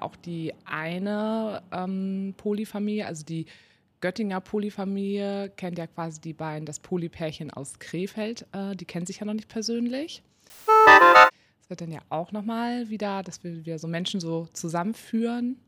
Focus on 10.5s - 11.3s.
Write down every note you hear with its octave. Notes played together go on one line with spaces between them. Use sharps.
A4
D#4 G4 D5 D#5 A5 B5
F4 C5
C5 D#5 F#5 A5 E6 F6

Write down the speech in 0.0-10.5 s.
auch die eine ähm, Polyfamilie, also die Göttinger Polyfamilie, kennt ja quasi die beiden, das Polypärchen aus Krefeld, äh, die kennen sich ja noch nicht persönlich.